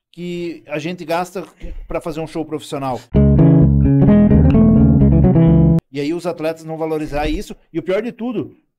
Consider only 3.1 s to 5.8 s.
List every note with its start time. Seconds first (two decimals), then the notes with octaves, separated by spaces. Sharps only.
3.15 C#2 G#3
3.39 C#3 E3
3.61 C#2
3.85 C#3
4.02 F#3
4.07 E1 G#3
4.31 D#2 C#3 G#3
4.45 C4
4.54 E1 A3
4.77 D#2 C#3
5.01 C#2 G#3
5.12 E3
5.24 C3 F#3
5.35 E3
5.47 C#2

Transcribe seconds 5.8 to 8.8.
E aí os atletas não valorizar isso. E o pior de tudo,